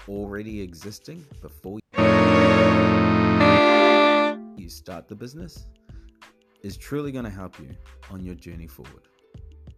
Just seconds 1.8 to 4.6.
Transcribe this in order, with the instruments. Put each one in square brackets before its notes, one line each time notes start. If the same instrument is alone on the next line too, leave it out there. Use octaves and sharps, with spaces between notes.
[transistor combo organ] F2 A2 D#4 [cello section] D4 A#4 C#5
[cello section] A3 F4 G4 [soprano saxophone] D4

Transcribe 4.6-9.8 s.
you start the business is truly going to help you on your journey forward.